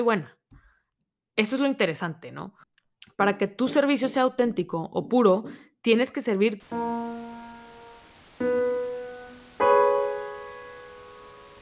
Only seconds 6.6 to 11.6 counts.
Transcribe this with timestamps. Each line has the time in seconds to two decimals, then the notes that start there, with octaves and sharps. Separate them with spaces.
6.72 A#3
8.40 B3
9.60 G#4 B4 C#5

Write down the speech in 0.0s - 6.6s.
buena. Eso es lo interesante, ¿no? Para que tu servicio sea auténtico o puro, tienes que servir